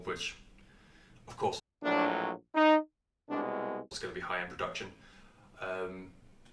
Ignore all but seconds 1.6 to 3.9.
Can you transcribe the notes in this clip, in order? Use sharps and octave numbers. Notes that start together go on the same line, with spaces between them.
A#1 A2 F#3 D4
D#4
C2 B2 G#3 D4